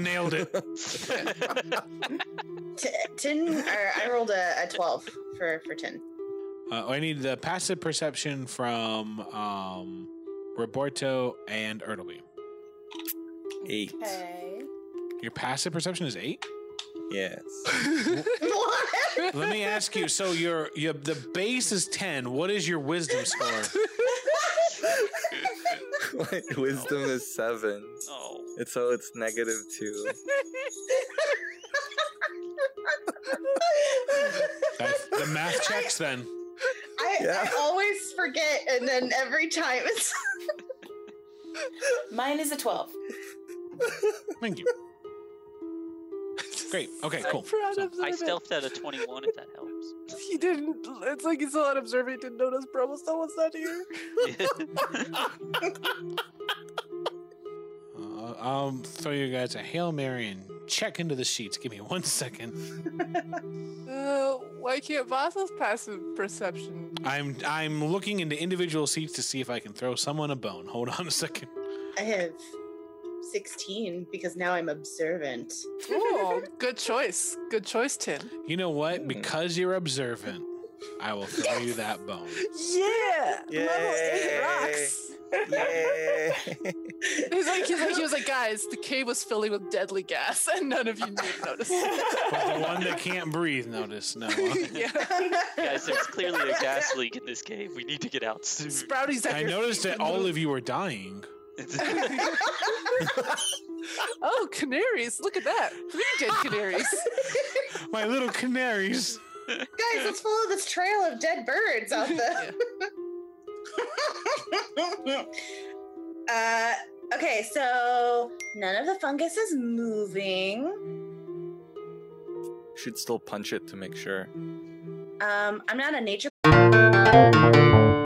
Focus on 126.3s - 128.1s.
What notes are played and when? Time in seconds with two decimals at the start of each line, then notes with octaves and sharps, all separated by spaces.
126.44 D#3
126.52 A#2 F3
126.72 A3
126.93 G3
127.05 A3
127.13 C3 A#3
127.23 A#2
127.33 A2 D#3
127.43 A#2
127.53 D3
127.73 A2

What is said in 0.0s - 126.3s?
Nailed it. t- tin. Or I rolled a, a twelve for for tin. Uh, I need the passive perception from um, Roberto and Ertleby. Eight. Okay. Your passive perception is eight. Yes. what? Let me ask you. So your your the base is ten. What is your wisdom score? My wisdom is seven. Oh, It's so it's negative two. That's, the math checks then. I, Yeah. I always forget, and then every time it's. Mine is a 12. Thank you. Great. Okay. Cool. proud of I stealthed at a 21 if that helps. He didn't. It's like he's still unobservant. Didn't notice Bravo still was not here. I'll throw you guys a hail mary and check into the sheets. Give me one second. Uh, why can't Vasa's passive perception? I'm I'm looking into individual seats to see if I can throw someone a bone. Hold on a second. I have 16 because now I'm observant. Oh, good choice. Good choice, Tim. You know what? Because you're observant, I will throw you that bone. Yeah, level eight rocks. Yay! He's like, he's like, he was like, guys, the cave was filling with deadly gas, and none of you knew noticed. But the one that can't breathe, noticed. no. yeah, Guys, there's clearly a gas leak in this cave. We need to get out soon. Sprouty's at I noticed that all of you were dying. Oh, canaries! Look at that. Three dead canaries. My little canaries. Guys, let's follow this trail of dead birds out the. uh, okay, so none of the fungus is moving. Should still punch it to make sure. Um, I'm not a nature